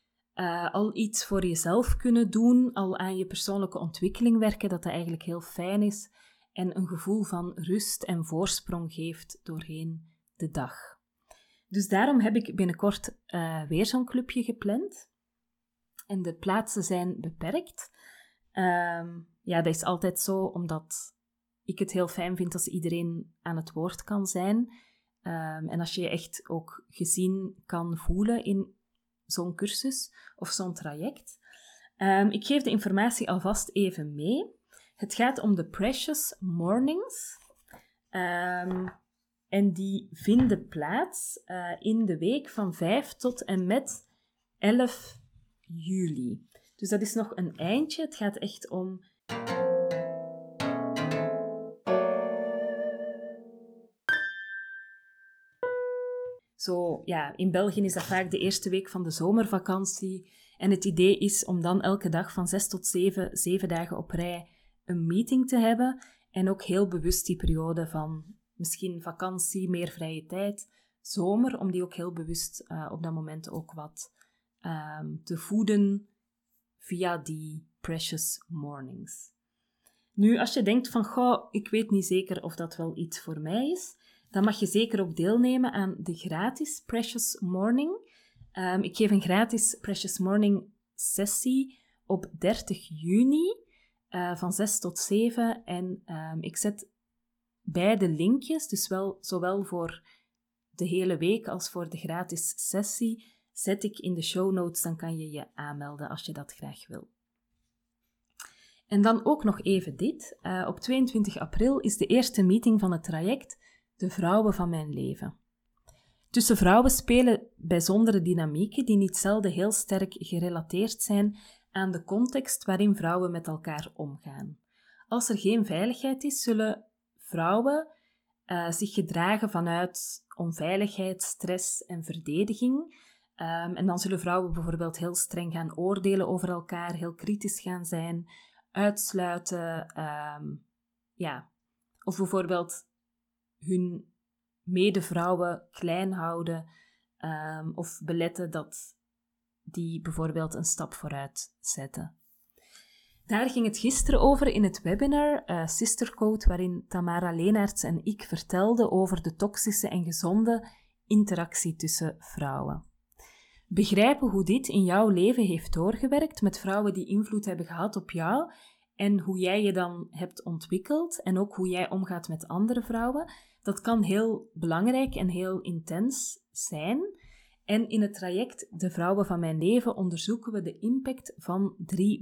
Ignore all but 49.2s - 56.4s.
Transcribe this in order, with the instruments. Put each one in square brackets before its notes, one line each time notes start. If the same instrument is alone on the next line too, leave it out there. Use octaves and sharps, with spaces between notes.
[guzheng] A#2 G3 A#3
F3 F#3 C4 A#4
E3
B2 G#3 A3 C#4 F#4
A#2 D#3 C4 C5 D#5 B5
E3 G#3 A3 A4
[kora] F#3 A3 A#3 [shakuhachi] D5
[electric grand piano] G6 A6
[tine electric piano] B4